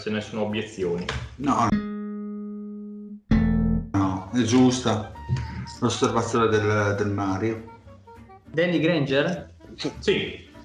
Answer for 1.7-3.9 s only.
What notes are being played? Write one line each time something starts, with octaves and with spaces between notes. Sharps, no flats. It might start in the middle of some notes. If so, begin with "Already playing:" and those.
G#3
E1 A3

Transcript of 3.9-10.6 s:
no, è giusta l'osservazione del, del Mario. Danny Granger? Sì,